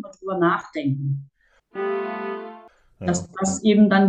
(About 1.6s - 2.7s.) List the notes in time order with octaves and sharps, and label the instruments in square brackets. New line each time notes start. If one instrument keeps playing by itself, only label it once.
[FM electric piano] G3 G4 [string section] A3 F4 [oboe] B3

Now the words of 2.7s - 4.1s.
ja. dass das eben dann